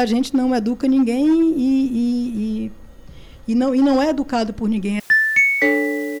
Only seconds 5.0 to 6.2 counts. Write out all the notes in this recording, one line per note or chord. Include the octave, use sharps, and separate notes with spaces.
A6
C#7
D4 A4 C#5 B6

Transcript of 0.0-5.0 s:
gente não educa ninguém e, e, e, e não, e não é educado por ninguém. A